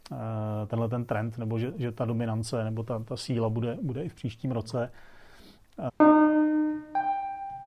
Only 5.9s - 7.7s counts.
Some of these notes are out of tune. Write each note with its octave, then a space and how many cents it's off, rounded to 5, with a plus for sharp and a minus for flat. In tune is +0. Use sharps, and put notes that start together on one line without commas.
D#4 -30
G5 +10